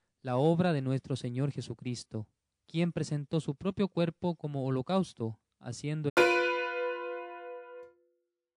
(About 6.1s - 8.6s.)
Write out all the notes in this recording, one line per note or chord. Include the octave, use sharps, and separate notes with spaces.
F4 B4 D7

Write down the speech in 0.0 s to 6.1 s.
la obra de nuestro Señor Jesucristo, quien presentó su propio cuerpo como holocausto, haciendo